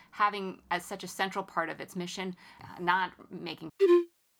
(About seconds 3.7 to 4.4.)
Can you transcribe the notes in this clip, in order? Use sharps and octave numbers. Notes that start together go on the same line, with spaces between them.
G4
F4